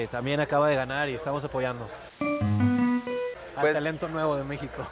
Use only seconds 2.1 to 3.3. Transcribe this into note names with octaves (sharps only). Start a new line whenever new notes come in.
D4
G#2
B3
B3
B4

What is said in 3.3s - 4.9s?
al Pues- talento nuevo de México.